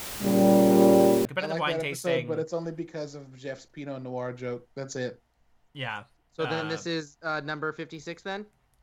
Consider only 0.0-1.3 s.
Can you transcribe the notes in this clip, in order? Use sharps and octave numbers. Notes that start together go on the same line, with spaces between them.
A#2 C#3 G3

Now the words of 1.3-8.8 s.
I Competitive like wine episode, tasting. but it's only because of Jeff's Pinot Noir joke. That's it. Yeah. So then Uh, this is uh, number 56 then?